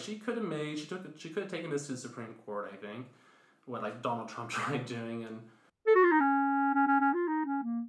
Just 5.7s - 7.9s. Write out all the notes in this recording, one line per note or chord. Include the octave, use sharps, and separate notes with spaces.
A4
F#4
F4
D#4
C#4
C#4
C#4
C#4
F4
D#4
C#4
A#3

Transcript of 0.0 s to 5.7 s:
she could have made she took she could have taken this to the Supreme Court. I think what like Donald Trump tried doing in